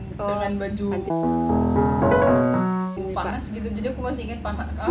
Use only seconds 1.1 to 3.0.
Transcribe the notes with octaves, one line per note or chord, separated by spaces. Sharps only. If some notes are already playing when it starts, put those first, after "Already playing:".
Already playing: E3
E2
E1
C#3
F#1 C#5
B4
C#5
B2
F#3